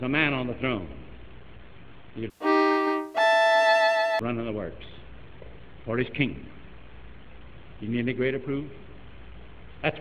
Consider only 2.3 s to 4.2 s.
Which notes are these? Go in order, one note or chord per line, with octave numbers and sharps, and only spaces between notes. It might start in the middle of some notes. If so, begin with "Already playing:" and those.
D#4 G4
E5 A5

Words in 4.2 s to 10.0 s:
running the works for his kingdom. You need any greater proof? That's